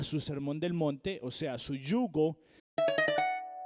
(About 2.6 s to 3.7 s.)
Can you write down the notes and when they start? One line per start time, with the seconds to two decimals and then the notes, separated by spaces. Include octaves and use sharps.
2.78 E5
2.88 C#5
2.98 D#5
3.08 D5
3.18 F#5